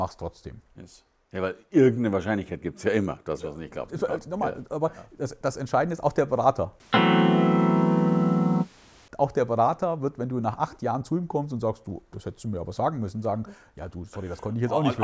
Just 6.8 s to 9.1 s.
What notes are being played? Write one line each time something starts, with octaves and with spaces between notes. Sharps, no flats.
E3 F#3 A3 B3 C4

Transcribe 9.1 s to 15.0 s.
Auch der Berater wird, wenn du nach acht Jahren zu ihm kommst und sagst, du, das hättest du mir aber sagen müssen, sagen, ja du, sorry, das konnte ich jetzt auch nicht wissen.